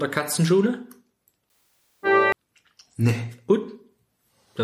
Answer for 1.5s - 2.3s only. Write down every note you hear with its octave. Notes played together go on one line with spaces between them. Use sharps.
A2 G3 D4 G4